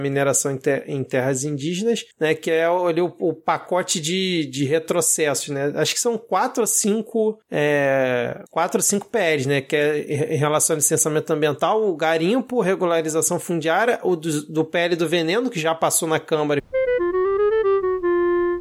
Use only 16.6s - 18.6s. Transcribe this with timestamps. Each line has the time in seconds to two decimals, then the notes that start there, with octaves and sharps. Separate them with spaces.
16.74 C5
16.87 B4
16.99 F4
17.13 F#4
17.25 G4
17.38 G#4
17.51 A4
17.64 G4
17.83 F#4
18.02 F4